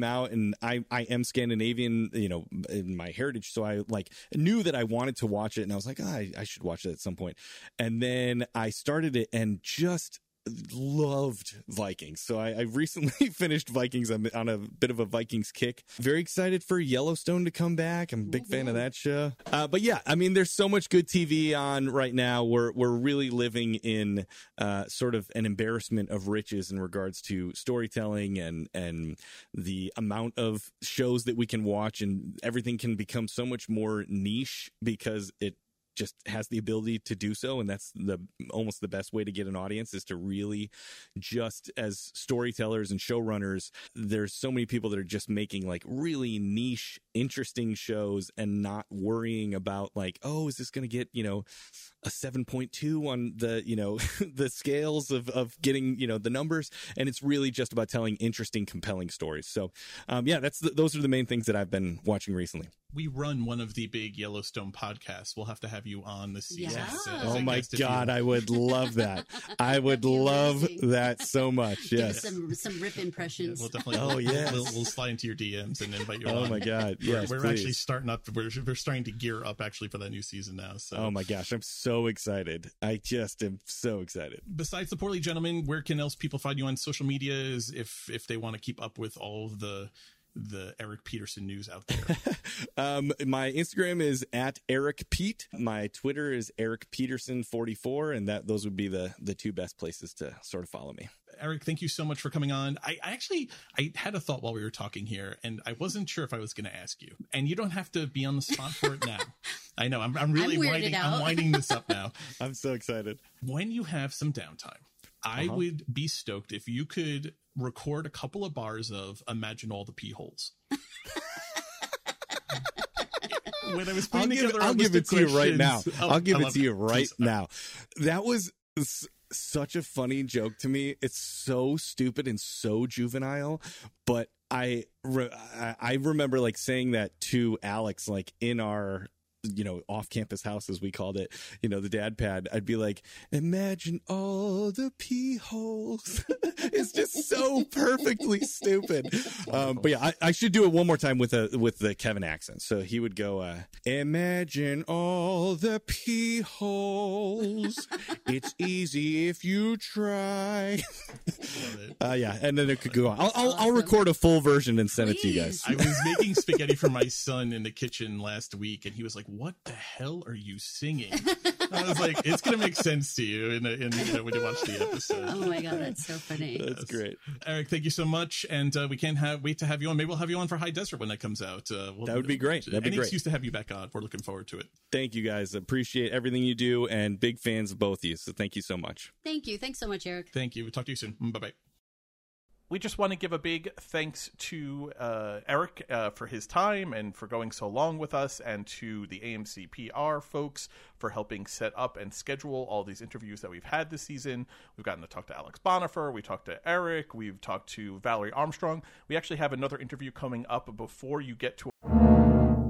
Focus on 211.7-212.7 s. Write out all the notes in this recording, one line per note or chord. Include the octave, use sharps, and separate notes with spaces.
D2 B2 D#3 A3 A#3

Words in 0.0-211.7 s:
out, and I I am Scandinavian. You know, in my heritage, so I like knew that I wanted to watch it, and I was like, oh, I I should watch it at some point. And then I started it, and just loved Vikings. So I, I recently finished Vikings. I'm on a bit of a Vikings kick. Very excited for Yellowstone to come back. I'm a big fan of that show. Uh, but yeah, I mean, there's so much good TV on right now. We're we're really living in uh, sort of an embarrassment of riches in regards to storytelling and and the amount of shows that we can watch, and everything can become so much more niche because it just has the ability to do so. And that's the almost the best way to get an audience is to really just as storytellers and showrunners there's so many people that are just making like really niche interesting shows and not worrying about like oh is this going to get you know a 7.2 on the you know the scales of of getting you know the numbers and it's really just about telling interesting compelling stories so um, yeah that's the, those are the main things that i've been watching recently we run one of the big Yellowstone podcasts. We'll have to have you on this season. Yes. oh my god, I would love that. I would love amazing. that so much. Yes. some some rip impressions. Yeah, we'll definitely. Oh, yes. We'll, we'll, slide into your DMs and invite you. Oh on. my god, We're- yes, we're, please. actually starting up. We're, we're starting to gear up actually for that new season now. So, Oh my gosh, I'm so excited. I just am so excited. besides the poorly gentlemen, where can else people find you on social media? Is if if they want to keep up with all the the Eric Petersen news out there. Um, my Instagram is at Eric Pete. My Twitter is Eric Petersen 44, and that those would be the the two best places to sort of follow me. Eric, thank you so much for coming on. I, I actually I had a thought while we were talking here, and I wasn't sure if I was going to ask you. And you don't have to be on the spot for it now. I know I'm, I'm really I'm winding. I'm winding this up now. I'm so excited. When you have some downtime, I Uh-huh. would be stoked if you could record a couple of bars of "Imagine All the Pee Holes." when I was I'll putting give, I'll give it to you right now. Oh, I'll give it to you right now. That was s- such a funny joke to me. It's so stupid and so juvenile, but I re- I I remember like saying that to Alex like in our you know off campus house as we called it you know the dad pad i'd be like imagine all the pee holes it's just so perfectly stupid. Um but yeah I, I should do it one more time with a with the kevin accent. So he would go uh imagine all the pee holes it's easy if you try. Uh yeah and then it could go on. I'll, I'll, I'll record a full version and send it to you guys. I was making spaghetti for my son in the kitchen last week, and he was like, "What the hell are you singing?" I was like, "It's gonna make sense to you in, the, in you know, when you watch the episode." Oh my god, that's so funny. that's great Eric, thank you so much, and uh, we can't have, wait to have you on. Maybe we'll have you on for High Desert when that comes out. Uh, we'll, That would be great. That'd be any great. excuse to have you back on. We're looking forward to it. thank you guys appreciate everything you do and big fans of both of you so thank you so much Thank you. Thanks so much, Eric. Thank you. We'll talk to you soon. Bye bye. We just want to give a big thanks to uh, Eric uh, for his time and for going so long with us, and to the AMC PR folks for helping set up and schedule all these interviews that we've had this season. We've gotten to talk to Alex Bonifer, we talked to Eric, we've talked to Valerie Armstrong. We actually have another interview coming up before you get to